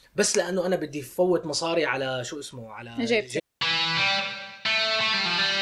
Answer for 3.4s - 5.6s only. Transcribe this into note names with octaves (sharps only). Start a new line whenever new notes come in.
E3
G3
A3
A3
G3
F3
G3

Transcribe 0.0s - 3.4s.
بس لأنه أنا بدي فوت مصاري على شو اسمه على جيبتي.